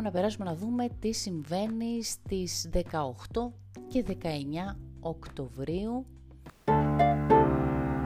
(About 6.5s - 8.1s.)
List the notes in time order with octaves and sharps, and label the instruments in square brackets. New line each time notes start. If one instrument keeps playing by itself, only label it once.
[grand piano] D2 D3 [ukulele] A4
[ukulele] D5 F5
[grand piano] C2 C3 [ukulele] A4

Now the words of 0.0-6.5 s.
να περάσουμε να δούμε τι συμβαίνει στις 18 και 19 Οκτωβρίου